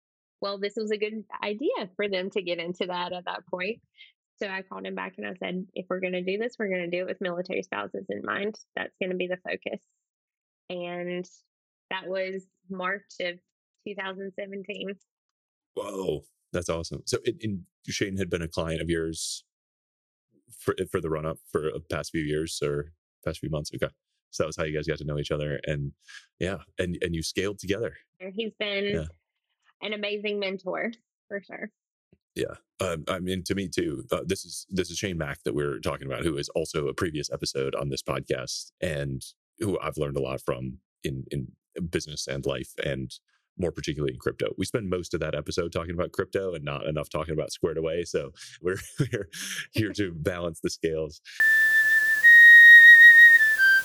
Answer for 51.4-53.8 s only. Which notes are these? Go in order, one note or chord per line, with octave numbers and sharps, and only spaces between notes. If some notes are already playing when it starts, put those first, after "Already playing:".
Already playing: A6
A#6
A6
G6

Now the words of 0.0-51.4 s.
Well, this was a good idea for them to get into that at that point. So I called him back and I said, if we're going to do this, we're going to do it with military spouses in mind. That's going to be the focus. And that was March of 2017. Whoa, that's awesome. So, in, Shane had been a client of yours for for the run up for the past few years or past few months. Okay, so that was how you guys got to know each other, and yeah, and and you scaled together. He's been yeah. an amazing mentor for sure. Yeah, um, I mean, to me too. Uh, this is this is Shane Mac that we're talking about, who is also a previous episode on this podcast, and who I've learned a lot from in in business and life, and more particularly in crypto. We spend most of that episode talking about crypto and not enough talking about squared away. So we're, we're here to balance the scales